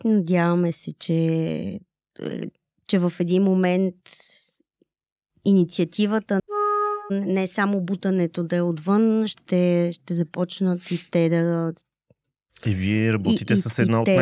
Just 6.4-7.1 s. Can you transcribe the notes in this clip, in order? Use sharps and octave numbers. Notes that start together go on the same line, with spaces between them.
G#4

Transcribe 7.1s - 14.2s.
не само бутането да е отвън, ще, ще започнат и те да... И вие работите И- с една и от те да-